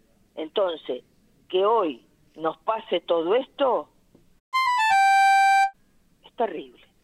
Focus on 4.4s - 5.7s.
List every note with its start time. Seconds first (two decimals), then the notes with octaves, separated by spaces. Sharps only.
4.54 C6
4.66 B5
4.78 A5
4.90 G5